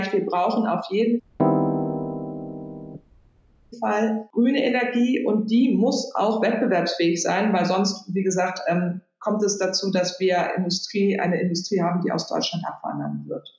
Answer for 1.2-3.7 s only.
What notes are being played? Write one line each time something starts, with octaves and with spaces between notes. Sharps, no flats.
D#3 G3 B3 C4 D#4 E4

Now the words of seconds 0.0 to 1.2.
ich, wir brauchen auf jeden